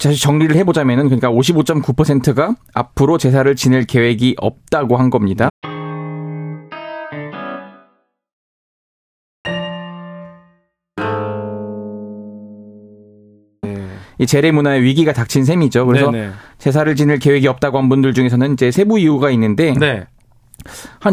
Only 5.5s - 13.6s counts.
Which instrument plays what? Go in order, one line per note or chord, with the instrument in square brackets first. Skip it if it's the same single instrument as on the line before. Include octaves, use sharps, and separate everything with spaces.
[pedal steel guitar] D#3 D4 G#4 C5 C#6
D#4 E4
D3
G3 B3 C#4 E4
[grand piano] F3 D5 A#6 F7
[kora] G#2 G#3 A3